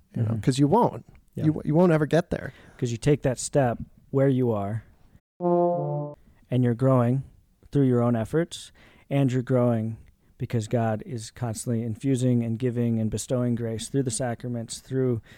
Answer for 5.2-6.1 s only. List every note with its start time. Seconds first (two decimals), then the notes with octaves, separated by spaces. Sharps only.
5.41 F3
5.75 D3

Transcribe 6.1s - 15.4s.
and you're growing through your own efforts and you're growing because God is constantly infusing and giving and bestowing grace through the sacraments, through